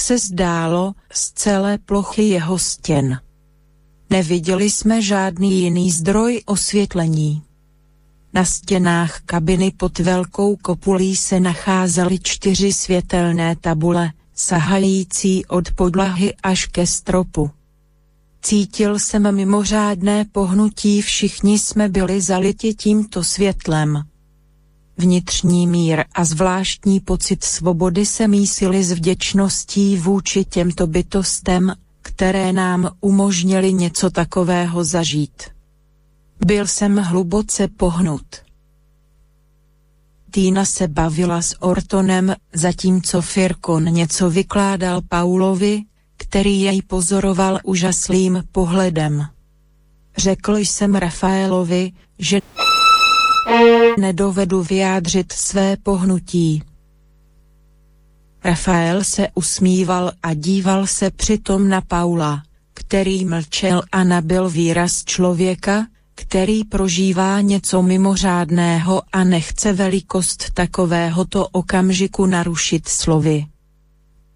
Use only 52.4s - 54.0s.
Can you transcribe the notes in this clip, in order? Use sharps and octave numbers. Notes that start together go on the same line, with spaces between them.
E6
A#3